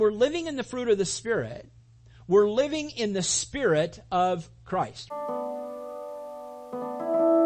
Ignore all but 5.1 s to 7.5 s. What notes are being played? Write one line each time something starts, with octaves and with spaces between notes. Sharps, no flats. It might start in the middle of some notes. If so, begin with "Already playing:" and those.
Already playing: D4
B3
B3
D4
E4
E4
D4